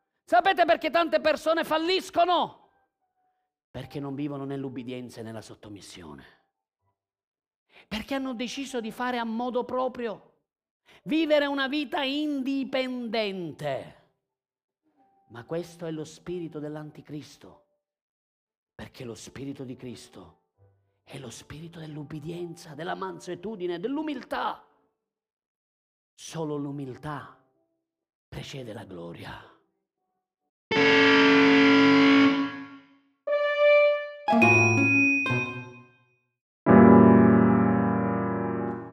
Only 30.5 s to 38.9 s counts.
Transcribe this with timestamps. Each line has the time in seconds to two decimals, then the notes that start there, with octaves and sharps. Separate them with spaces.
30.72 C#4 A4
33.28 D5
34.28 A#3 E5 G#5
34.42 A2 F4 F#4 D#7
34.77 C#4
35.26 B2 C5
36.66 F#2 A#2 E3 G3 C#4 E4